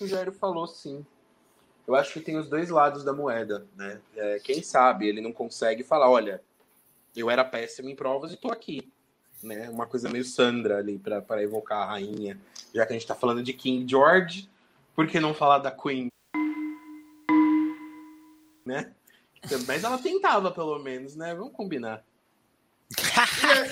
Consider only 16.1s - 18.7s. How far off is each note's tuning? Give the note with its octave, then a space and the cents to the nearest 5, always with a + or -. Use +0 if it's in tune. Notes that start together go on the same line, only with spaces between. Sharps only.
D#4 -40
D#4 +0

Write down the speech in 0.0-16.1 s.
o Jairo falou, sim eu acho que tem os dois lados da moeda, né? É, quem sabe ele não consegue falar, olha, eu era péssimo em provas e tô aqui, né? Uma coisa meio Sandra ali para evocar a rainha, já que a gente tá falando de King George, por que não falar da Queen,